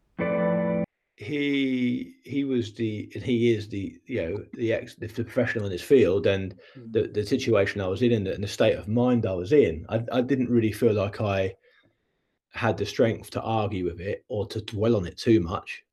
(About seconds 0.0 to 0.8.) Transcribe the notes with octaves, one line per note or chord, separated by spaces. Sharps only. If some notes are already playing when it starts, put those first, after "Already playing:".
F2 A2 A4 B4 D5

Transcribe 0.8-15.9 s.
he he was the and he is the you know the ex the professional in his field and Mm. the, the situation I was in and the, and the state of mind I was in. I, I didn't really feel like I had the strength to argue with it or to dwell on it too much.